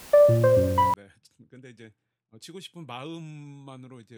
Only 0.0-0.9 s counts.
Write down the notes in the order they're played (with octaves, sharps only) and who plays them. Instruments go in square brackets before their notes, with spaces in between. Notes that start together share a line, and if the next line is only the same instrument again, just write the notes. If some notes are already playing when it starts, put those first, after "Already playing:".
[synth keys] D5
A#2
C5
F#2
B5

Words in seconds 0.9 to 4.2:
네. 근데 이제 어, 치고 싶은 마음만으로 이제